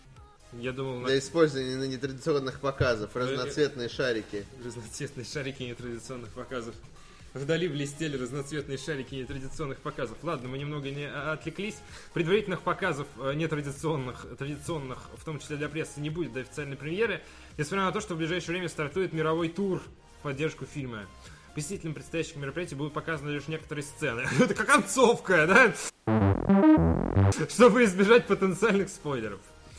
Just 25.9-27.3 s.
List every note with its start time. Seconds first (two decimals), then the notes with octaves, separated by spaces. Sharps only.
26.07 A2
26.21 G2
26.33 E1
26.49 G3
26.62 D#4
26.77 E2
26.93 F1
27.16 G2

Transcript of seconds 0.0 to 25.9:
Я думал, на для использования на нетрадиционных показов, разноцветные шарики. разноцветные шарики нетрадиционных показов. Вдали блестели разноцветные шарики нетрадиционных показов. Ладно, мы немного не отвлеклись. Предварительных показов э, нетрадиционных, традиционных, в том числе для прессы, не будет до официальной премьеры, несмотря на то, что в ближайшее время стартует мировой тур в поддержку фильма. Посетителям предстоящих мероприятий будут показаны лишь некоторые сцены. Это как концовка, да?